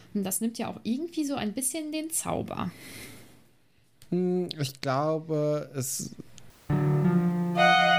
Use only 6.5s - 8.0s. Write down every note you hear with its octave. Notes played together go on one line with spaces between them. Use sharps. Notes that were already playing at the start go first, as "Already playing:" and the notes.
D3 F#3
F3
D#5 F5 F#5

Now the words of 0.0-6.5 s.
Und das nimmt ja auch irgendwie so ein bisschen den Zauber. Hm, ich glaube, es